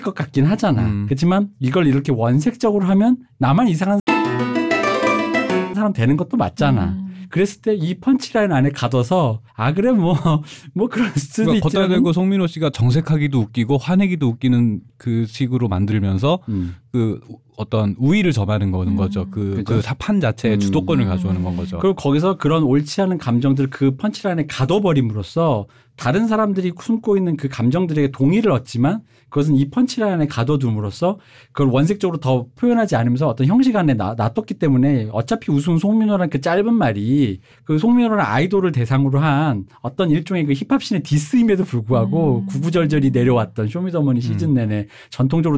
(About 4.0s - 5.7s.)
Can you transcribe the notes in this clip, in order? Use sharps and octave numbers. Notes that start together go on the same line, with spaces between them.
E4 A5
B2
B3
E4
G3 E5
G3 D5
C5
E4 D5
E4
C4 E5
F#3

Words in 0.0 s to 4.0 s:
것 같긴 하잖아. 음. 그렇지만 이걸 이렇게 원색적으로 하면 나만 이상한